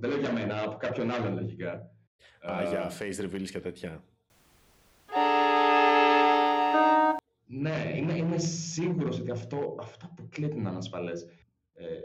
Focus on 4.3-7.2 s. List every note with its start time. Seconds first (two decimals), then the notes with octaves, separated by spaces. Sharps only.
5.13 D4 G#4 A4 F#5 A#5
6.73 D#4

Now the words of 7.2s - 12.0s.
Ναι, είμαι, είμαι σίγουρος ότι αυτό, αυτό αποκλείεται να είναι ασφαλές. Ε,